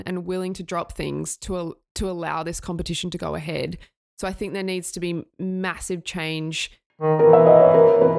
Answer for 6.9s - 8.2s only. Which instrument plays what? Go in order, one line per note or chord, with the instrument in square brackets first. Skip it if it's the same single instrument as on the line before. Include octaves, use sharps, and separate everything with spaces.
[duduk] D#3
[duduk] E3 [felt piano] A#4
[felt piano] E5
D#5
C#5
A#4
B4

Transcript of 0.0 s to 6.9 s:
and willing to drop things to, to allow this competition to go ahead. So I think there needs to be massive change